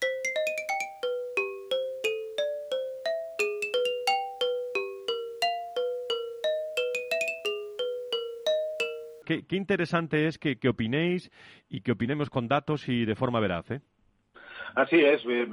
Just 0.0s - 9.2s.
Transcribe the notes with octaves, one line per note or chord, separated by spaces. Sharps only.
C5 B6
C7
D#5
D#7
D7
G5 C#7
D7
B4
G4
C5
A4 D#7
D5
C5
E5
G#4 D#7
E7
B4
F7
G5 F7
B4
G4
A#4
F5 F7
B4
A#4
D#5
B4 E7
D#7
E5 E7
D#7
E7
G#4 F7
B4
A#4
D#5
A#4 E7